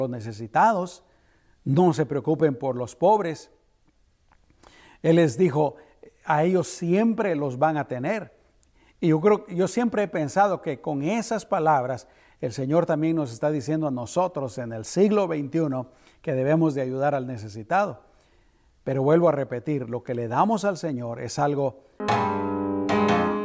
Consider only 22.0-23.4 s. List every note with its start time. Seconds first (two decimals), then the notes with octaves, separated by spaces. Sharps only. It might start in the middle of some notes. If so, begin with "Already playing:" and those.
Already playing: G#3 C4
22.08 G#2
22.12 G2
22.89 G2 G#3
23.08 F2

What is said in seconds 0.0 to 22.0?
los necesitados, no se preocupen por los pobres. Él les dijo, a ellos siempre los van a tener. Y yo creo, yo siempre he pensado que con esas palabras el Señor también nos está diciendo a nosotros en el siglo XXI que debemos de ayudar al necesitado. Pero vuelvo a repetir, lo que le damos al Señor es algo